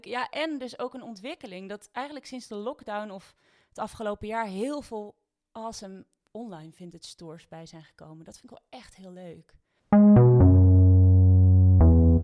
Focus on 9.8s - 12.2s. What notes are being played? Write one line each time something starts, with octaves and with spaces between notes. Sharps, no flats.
G#3
B2
F#2
E2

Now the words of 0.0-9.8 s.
Ja, en dus ook een ontwikkeling dat eigenlijk sinds de lockdown of het afgelopen jaar heel veel awesome online vintage stores bij zijn gekomen. Dat vind ik wel echt heel leuk.